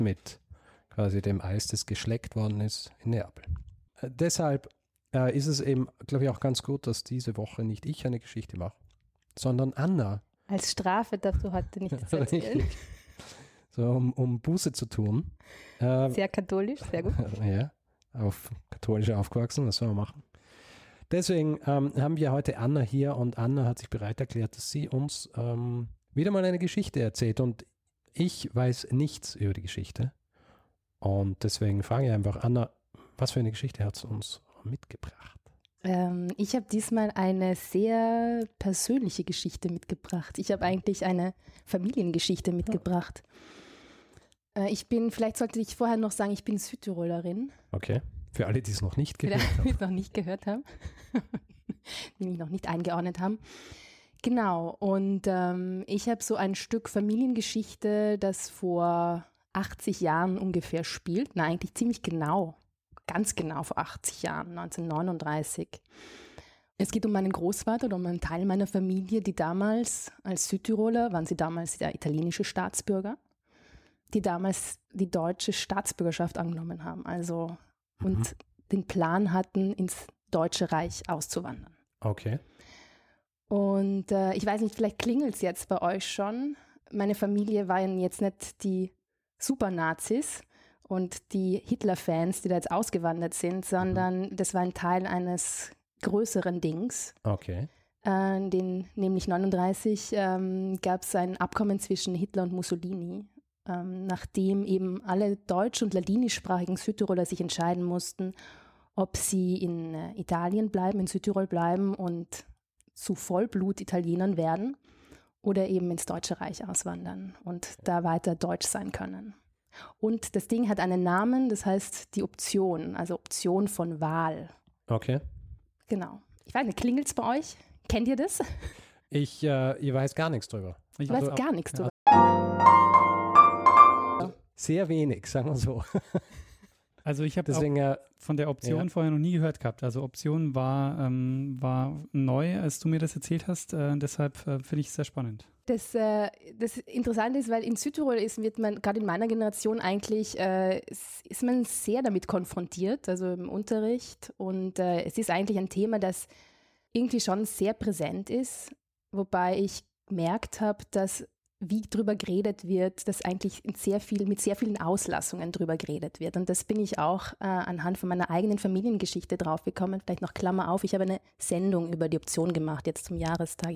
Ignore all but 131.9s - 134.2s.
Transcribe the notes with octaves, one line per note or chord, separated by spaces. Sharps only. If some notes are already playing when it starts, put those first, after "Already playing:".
G#5
G2 F3 A#3 A#5
A#5
C6
C6
D6
C6
D6